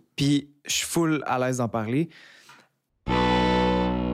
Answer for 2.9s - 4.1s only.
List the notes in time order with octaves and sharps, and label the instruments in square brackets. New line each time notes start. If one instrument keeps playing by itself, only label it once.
[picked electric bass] B1 [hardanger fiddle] A4 B4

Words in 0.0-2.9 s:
Puis je suis full à l'aise d'en parler.